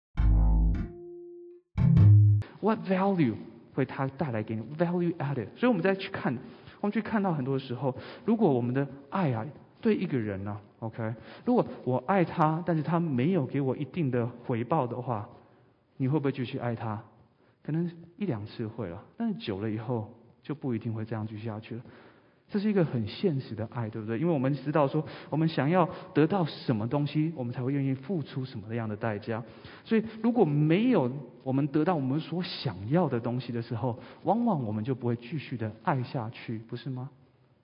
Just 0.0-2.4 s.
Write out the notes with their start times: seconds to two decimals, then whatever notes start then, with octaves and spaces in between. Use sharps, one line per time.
0.17 G#1 E2
0.74 F4
1.78 C3 E3
1.97 G#2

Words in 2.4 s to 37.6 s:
？What value 会它带来给你？Value added。所以我们再去看，我们去看到很多时候，如果我们的爱啊。对一个人呢，OK，如果我爱他，但是他没有给我一定的回报的话，你会不会继续爱他？可能一两次会了，但是久了以后就不一定会这样继续下去了。这是一个很现实的爱，对不对？因为我们知道说，我们想要得到什么东西，我们才会愿意付出什么样的代价。所以，如果没有我们得到我们所想要的东西的时候，往往我们就不会继续的爱下去，不是吗？